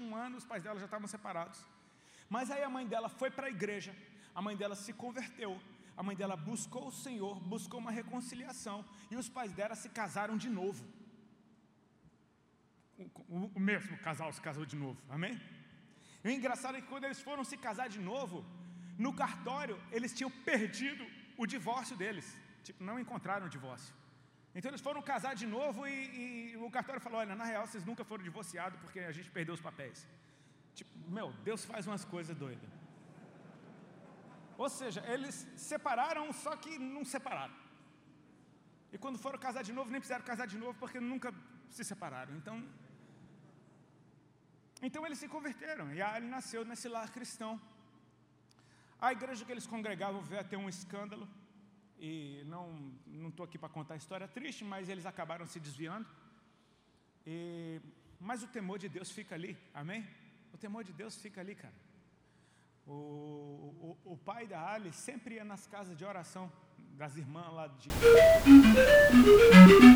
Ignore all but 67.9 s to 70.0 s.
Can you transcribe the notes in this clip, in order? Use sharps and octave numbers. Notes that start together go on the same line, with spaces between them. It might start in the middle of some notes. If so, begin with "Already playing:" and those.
A#4
E5
C#4
A3
C5
D5
B3
G#4
A#4
F#3
G4
B3